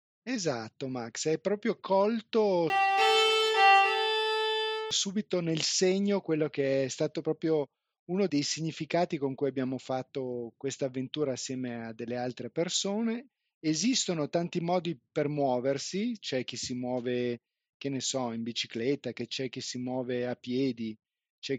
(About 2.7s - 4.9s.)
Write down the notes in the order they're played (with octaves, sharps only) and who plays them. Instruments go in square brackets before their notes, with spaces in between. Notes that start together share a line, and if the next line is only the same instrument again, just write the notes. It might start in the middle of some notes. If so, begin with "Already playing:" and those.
Already playing: [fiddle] G4
A4
G4
A4